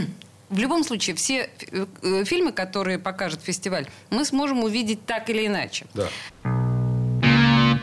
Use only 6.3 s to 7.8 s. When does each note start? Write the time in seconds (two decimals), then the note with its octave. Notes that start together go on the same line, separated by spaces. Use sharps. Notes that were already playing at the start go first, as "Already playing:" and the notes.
6.45 B1
7.23 C#2 A#2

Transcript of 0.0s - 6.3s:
В любом случае, все э, фильмы, которые покажет фестиваль, мы сможем увидеть так или иначе. Да.